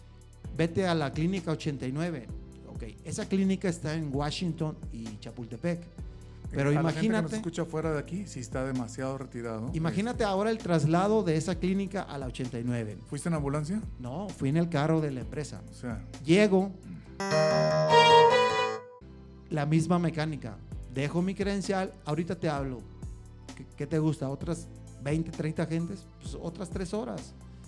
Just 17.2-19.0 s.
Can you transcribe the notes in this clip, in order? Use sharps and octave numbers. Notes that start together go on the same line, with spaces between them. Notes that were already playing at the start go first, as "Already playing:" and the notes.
Already playing: G3
D#3
D#2
D#2
A2 A#4
A2
A2 B4
A2